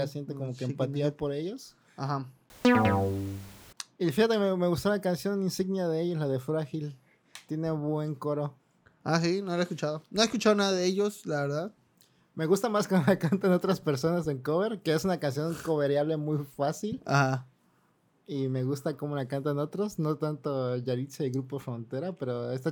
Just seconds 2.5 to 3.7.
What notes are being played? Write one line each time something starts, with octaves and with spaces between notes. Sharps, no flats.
B3
A2
G2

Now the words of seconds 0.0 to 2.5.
ya siento como que Sí, empatía por ellos. Ajá.